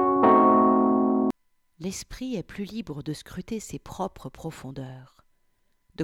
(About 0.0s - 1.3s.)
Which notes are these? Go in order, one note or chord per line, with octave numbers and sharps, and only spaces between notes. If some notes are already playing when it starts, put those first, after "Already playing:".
Already playing: C#4 F#4
A3 C4 D#4 F#4